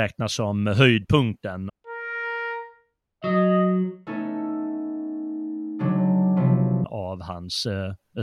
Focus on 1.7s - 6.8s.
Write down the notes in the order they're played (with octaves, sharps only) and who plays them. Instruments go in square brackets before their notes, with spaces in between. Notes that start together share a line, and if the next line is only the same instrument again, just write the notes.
[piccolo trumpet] A#4
[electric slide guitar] F#3 [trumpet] D#5
[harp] A3 B3 C#4 D#4 A4
D3 F#3 G#3 D4
C3 F3 F#3 B3